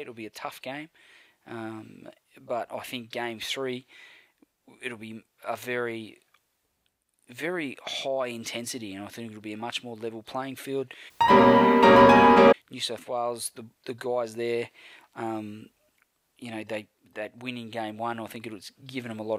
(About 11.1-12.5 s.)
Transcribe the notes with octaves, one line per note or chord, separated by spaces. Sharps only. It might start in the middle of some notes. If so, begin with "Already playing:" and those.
A#5
B2 G3 A#3 C#4 B5
B2 G3 A#3 C#4 A#5
B5
G#5
B2 G3 A#3 C#4